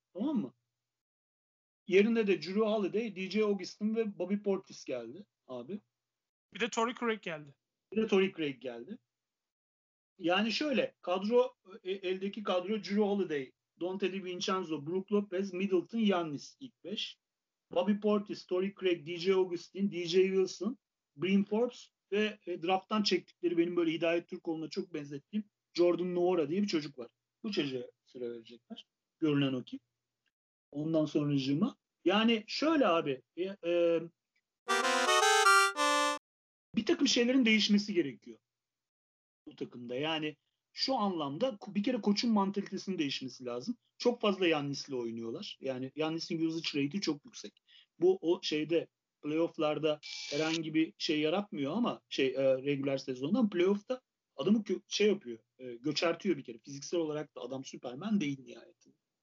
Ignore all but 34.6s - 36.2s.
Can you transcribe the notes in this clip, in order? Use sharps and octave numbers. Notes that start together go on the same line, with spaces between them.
A#3 B3 G4
B3 C4 F4
F#4 A4 D#5
G#4 A4 G5
G4 D6 F6
D4 C5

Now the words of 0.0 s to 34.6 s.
Tamam mı? Yerine de Drew Holiday, DJ Augustin ve Bobby Portis geldi abi. Bir de Torrey Craig geldi. Bir de Torrey Craig geldi. Yani şöyle kadro e, eldeki kadro Drew Holiday, Dante DiVincenzo, Brook Lopez, Middleton, Yannis ilk 5. Bobby Portis, Torrey Craig, DJ Augustin, DJ Wilson, Bryn Forbes ve e, drafttan çektikleri benim böyle Hidayet Türkoğlu'na çok benzettiğim Jordan Noora diye bir çocuk var. Bu çocuğa sıra verecekler. Görünen o ki. Ondan sonracığıma Yani şöyle abi e, e,